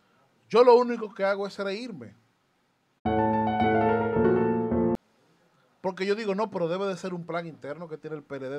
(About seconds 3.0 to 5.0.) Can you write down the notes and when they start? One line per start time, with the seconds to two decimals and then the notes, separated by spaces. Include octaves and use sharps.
3.05 A2 A3 F#5
3.18 A5
3.33 A5
3.47 F#5
3.60 A2 A3 F#5
3.75 F5
3.81 A4
3.89 A#4
4.01 A#4
4.13 A#2 F3 A3 A4
4.24 F#4
4.36 A4
4.71 A#2 F3 A3